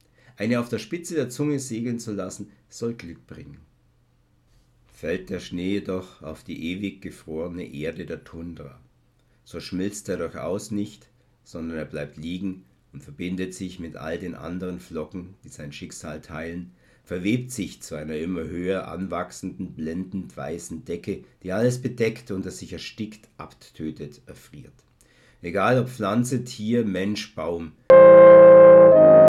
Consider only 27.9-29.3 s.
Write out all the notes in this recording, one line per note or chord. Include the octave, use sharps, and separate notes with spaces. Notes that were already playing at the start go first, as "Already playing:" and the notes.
Already playing: A2 E3 G3 C5
F#2 D#3 G#3 C4 D#4 D#5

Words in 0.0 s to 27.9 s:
Eine auf der Spitze der Zunge segeln zu lassen, soll Glück bringen. Fällt der Schnee jedoch auf die ewig gefrorene Erde der Tundra, so schmilzt er durchaus nicht, sondern er bleibt liegen und verbindet sich mit all den anderen Flocken, die sein Schicksal teilen, verwebt sich zu einer immer höher anwachsenden, blendend weißen Decke, die alles bedeckt und das sich erstickt, abtötet, erfriert. Egal ob Pflanze, Tier, Mensch, Baum,